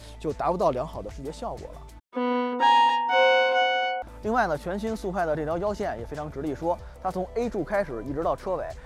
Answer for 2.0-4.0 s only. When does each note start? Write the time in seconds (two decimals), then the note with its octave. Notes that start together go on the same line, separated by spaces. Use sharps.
2.14 B3
2.60 G#5 A#5
3.10 C5 F#5
3.54 F#5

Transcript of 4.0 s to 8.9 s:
另外呢，全新速派的这条腰线也非常直立，说它从 A 柱开始一直到车尾，